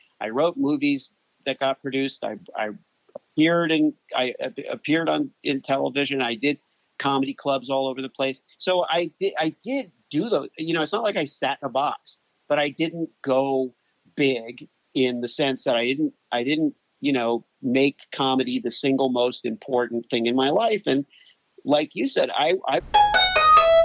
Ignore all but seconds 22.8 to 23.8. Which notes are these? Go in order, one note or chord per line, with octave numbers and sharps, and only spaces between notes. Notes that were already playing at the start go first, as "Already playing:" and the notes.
G#5
F#5
D#5
E5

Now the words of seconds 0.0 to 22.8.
I wrote movies that got produced. I, I appeared in I appeared on in television. I did comedy clubs all over the place. So I did I did do those. You know, it's not like I sat in a box, but I didn't go big in the sense that I didn't I didn't you know make comedy the single most important thing in my life. And like you said, I I